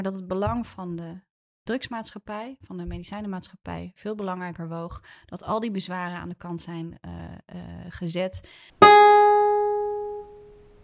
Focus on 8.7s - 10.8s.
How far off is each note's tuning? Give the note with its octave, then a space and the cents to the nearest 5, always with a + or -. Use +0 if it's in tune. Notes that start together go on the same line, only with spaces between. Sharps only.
G#4 +0